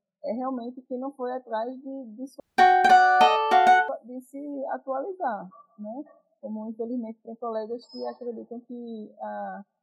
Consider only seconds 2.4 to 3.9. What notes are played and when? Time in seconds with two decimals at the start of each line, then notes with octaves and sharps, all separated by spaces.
2.58 F#4 G5
2.84 G5
2.89 D5 F#5
3.21 A4 D#5
3.51 F#4 F5
3.67 F#5